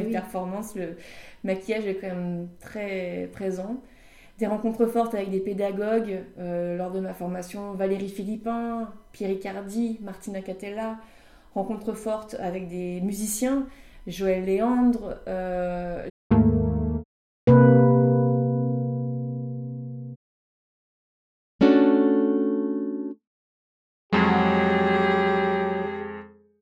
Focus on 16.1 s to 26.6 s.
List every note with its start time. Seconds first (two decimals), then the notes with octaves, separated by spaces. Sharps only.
16.31 D#2 G#2 A3 A#3
17.47 C3 A#3 B4
21.61 A3 C#4 D4 F#4 A4
24.13 F2 F#3 G#3 G4 G#4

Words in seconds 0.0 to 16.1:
performances, le, maquillage est quand même très présent. Des rencontres fortes avec des pédagogues euh, lors de ma formation, Valérie Philippin, Pierre Ricardi, Martina Catella. Rencontres fortes avec des musiciens, Joël Léandre, euh,